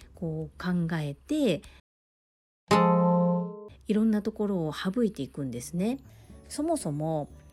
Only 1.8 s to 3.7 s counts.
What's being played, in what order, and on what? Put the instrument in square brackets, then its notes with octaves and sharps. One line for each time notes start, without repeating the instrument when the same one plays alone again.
[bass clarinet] F3 [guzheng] G#3 A4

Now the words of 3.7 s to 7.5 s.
いろんなところを省いていくんですね。そもそも